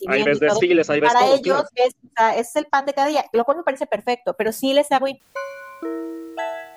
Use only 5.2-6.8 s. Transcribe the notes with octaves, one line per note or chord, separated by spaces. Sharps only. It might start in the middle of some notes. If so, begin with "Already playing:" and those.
C#5 C6 F#6 D7
E4 A#4
E5 F#5 A5 G#6 B6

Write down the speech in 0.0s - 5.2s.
y hay ves desfiles, hay ves Para ellos es, es, el pan de cada día, lo cual me parece perfecto, pero sí les hago